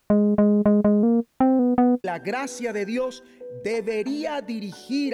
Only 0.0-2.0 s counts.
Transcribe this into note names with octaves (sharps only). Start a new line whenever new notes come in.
G#3
G#3
G#3
G#3
A#3
C4
B3
B3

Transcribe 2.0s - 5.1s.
la gracia de Dios debería dirigir